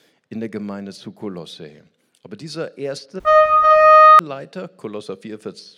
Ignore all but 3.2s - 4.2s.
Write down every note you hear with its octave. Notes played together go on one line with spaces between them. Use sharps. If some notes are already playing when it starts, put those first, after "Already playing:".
D#5
D#5